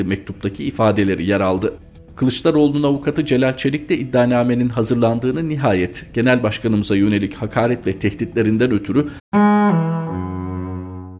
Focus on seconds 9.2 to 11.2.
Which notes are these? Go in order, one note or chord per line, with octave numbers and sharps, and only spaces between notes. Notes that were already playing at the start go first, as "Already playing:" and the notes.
G#3
E3
F#2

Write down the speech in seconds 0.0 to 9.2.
mektuptaki ifadeleri yer aldı. Kılıçdaroğlu'nun avukatı Celal Çelik de iddianamenin hazırlandığını nihayet genel başkanımıza yönelik hakaret ve tehditlerinden ötürü